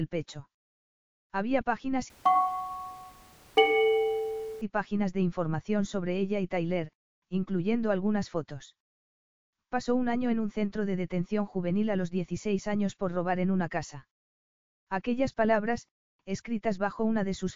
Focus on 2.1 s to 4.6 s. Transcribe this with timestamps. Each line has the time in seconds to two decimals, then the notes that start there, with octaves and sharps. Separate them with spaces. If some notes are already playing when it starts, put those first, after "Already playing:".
2.25 F#5 C#6
3.57 A4 G5 C#7 F#7